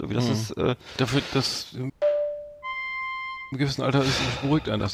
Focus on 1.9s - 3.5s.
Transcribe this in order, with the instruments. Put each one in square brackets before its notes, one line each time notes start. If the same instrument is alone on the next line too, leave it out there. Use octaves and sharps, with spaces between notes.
[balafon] D5
[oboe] C6